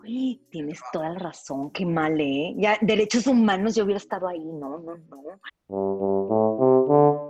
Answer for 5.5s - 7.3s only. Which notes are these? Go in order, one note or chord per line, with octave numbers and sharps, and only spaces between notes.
G2
G2
A2
C3
D3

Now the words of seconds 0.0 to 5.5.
Uy, tienes toda la razón, qué mal, ¿eh? Ya, derechos humanos yo hubiera estado ahí, no, no, no.